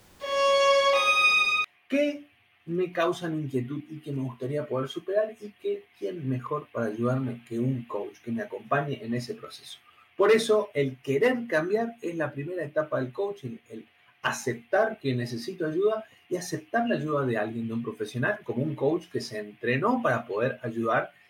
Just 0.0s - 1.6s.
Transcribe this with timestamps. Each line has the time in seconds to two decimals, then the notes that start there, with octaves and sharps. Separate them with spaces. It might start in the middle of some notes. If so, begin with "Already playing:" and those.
0.24 C#5
0.96 D#6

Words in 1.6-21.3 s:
que me causan inquietud y que me gustaría poder superar y que quién mejor para ayudarme que un coach que me acompañe en ese proceso. Por eso, el querer cambiar es la primera etapa del coaching, el aceptar que necesito ayuda y aceptar la ayuda de alguien, de un profesional, como un coach que se entrenó para poder ayudar